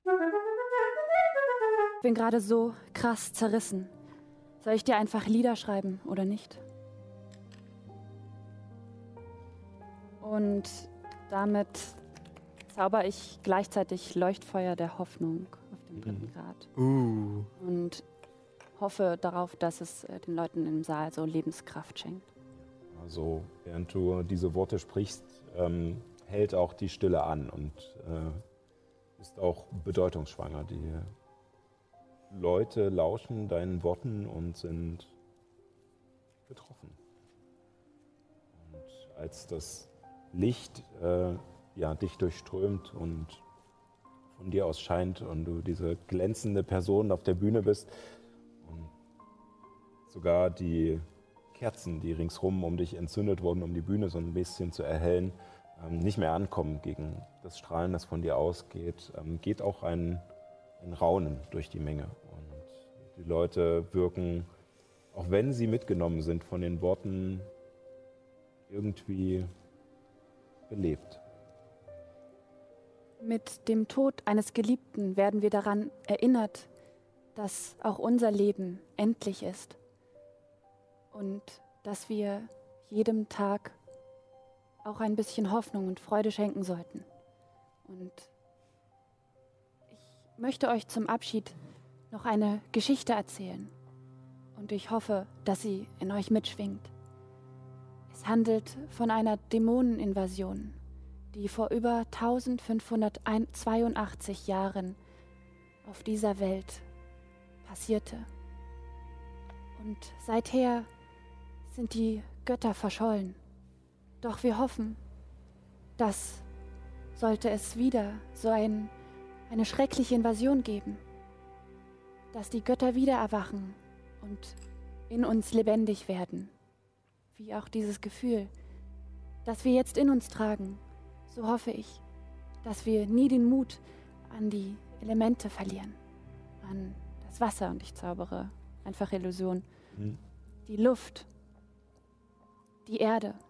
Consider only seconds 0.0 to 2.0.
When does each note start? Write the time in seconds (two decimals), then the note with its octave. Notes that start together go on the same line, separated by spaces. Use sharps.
0.06 F#4
0.19 E4
0.32 G#4
0.45 A4
0.57 B4
0.71 B4
0.79 A4
0.83 B4
0.96 D#5
1.08 E5
1.15 F#5
1.21 E5
1.34 C#5
1.47 B4
1.60 A4
1.70 A4
1.77 G#4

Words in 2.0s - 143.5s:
bin gerade so krass zerrissen. Soll ich dir einfach Lieder schreiben oder nicht? Und damit zauber ich gleichzeitig Leuchtfeuer der Hoffnung auf dem dritten Grad. Uh. Und hoffe darauf, dass es äh, den Leuten im Saal so Lebenskraft schenkt. Also während du diese Worte sprichst, ähm, hält auch die Stille an und äh, ist auch bedeutungsschwanger. Die Leute lauschen deinen Worten und sind betroffen. Und als das Licht äh, ja, dich durchströmt und von dir aus scheint und du diese glänzende Person auf der Bühne bist und sogar die Kerzen, die ringsrum um dich entzündet wurden, um die Bühne so ein bisschen zu erhellen, ähm, nicht mehr ankommen gegen das Strahlen, das von dir ausgeht, ähm, geht auch ein, ein Raunen durch die Menge. Und die Leute wirken, auch wenn sie mitgenommen sind von den Worten, irgendwie belebt. Mit dem Tod eines Geliebten werden wir daran erinnert, dass auch unser Leben endlich ist und dass wir jedem Tag auch ein bisschen Hoffnung und Freude schenken sollten. Und ich möchte euch zum Abschied noch eine Geschichte erzählen und ich hoffe, dass sie in euch mitschwingt. Es handelt von einer Dämoneninvasion, die vor über 1582 Jahren auf dieser Welt passierte. Und seither sind die Götter verschollen. Doch wir hoffen, dass sollte es wieder so ein, eine schreckliche Invasion geben, dass die Götter wieder erwachen und in uns lebendig werden, wie auch dieses Gefühl, das wir jetzt in uns tragen, so hoffe ich, dass wir nie den Mut an die Elemente verlieren, an das Wasser und ich zaubere einfach Illusion, Mhm. die Luft, die Erde.